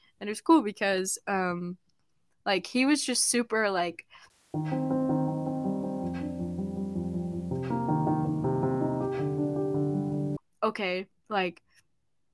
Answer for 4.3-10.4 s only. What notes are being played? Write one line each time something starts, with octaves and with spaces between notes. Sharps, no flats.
D#3
C4
C4
D#3
C4
C4
G3
C4
F2
D4
F2
G3
G3
F2
F2
F2
C3
A#3
D#3
D#3
D#3
C3
C3
D#4
G4
D3
D4
G4
D3
G3
D3